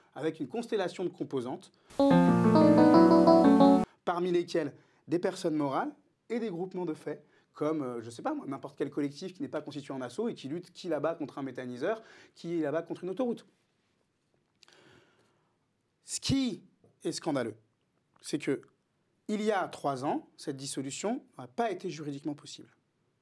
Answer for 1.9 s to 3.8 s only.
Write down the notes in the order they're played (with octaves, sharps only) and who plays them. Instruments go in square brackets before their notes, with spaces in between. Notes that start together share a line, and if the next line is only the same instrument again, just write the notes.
[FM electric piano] C#4
[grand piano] F3 [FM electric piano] C4
[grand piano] A#2
A3
[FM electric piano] D#4
[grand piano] D4
[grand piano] B3 [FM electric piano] D#4
[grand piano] F#3 [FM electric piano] E4
[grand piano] D4 [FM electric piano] E4
[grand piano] F#3 [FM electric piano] E4
[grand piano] A3 [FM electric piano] C#4
[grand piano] F#3 [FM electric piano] C#4